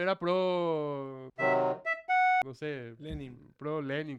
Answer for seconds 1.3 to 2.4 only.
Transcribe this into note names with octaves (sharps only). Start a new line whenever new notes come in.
C3 D#3 F#3 E5
E5
F#5